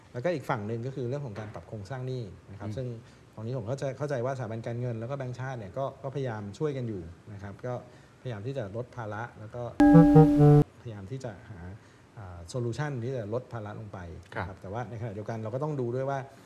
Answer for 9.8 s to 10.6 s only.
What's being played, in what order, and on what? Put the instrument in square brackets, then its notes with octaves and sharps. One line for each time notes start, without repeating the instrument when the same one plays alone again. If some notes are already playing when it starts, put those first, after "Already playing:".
Already playing: [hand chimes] D4
[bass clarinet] E3
D#3
D3